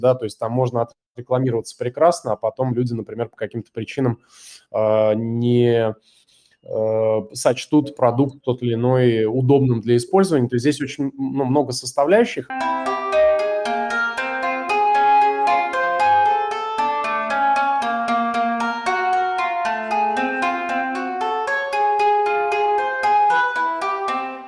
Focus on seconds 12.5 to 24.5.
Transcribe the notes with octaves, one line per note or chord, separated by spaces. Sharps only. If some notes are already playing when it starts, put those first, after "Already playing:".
Already playing: C4
E4
G4
D#4
G#4
A#3
A#4
C4
F4
G#4
C#4
G#4
F4
C5
G#4
A4
A4
D4
A3
C#4
C#4
A#3
A#3
A#3
A#4
F#4
A#4
F4
A3
G#4
C4
F4
C4
F#4
A4
C#5
G#4
G#4
F4
G#4
C5
G#4
B4
E4
G4
C4